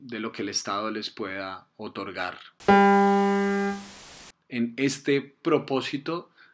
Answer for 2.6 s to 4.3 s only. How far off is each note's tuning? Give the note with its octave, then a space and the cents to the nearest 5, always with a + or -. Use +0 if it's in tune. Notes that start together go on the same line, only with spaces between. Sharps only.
G3 +25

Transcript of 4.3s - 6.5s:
en este propósito